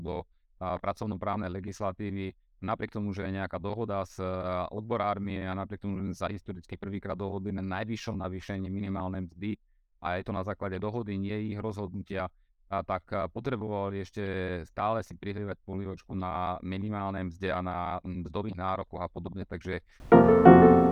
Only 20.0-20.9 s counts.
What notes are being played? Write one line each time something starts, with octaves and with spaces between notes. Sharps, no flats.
F2 C3 F3 A#3 A#4
A4
F2 C3 F3 A#3 F#4
A4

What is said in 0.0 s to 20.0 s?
do pracovnoprávnej legislatívy. Napriek tomu, že je nejaká dohoda s odborármi a napriek tomu, že sa historicky prvýkrát dohodli na najvyššom navýšení minimálnej mzdy a je to na základe dohody, nie ich rozhodnutia, a tak potrebovali ešte stále si prihrievať polívočku na minimálnej mzde a na mzdových nárokoch a podobne, takže